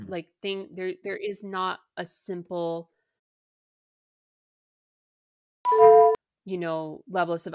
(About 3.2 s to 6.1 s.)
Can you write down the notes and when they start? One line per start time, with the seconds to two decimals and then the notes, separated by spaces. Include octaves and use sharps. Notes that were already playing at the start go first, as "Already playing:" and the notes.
5.65 B5
5.72 A4
5.78 F5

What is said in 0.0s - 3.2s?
Mhm. Like thing there there is not a simple,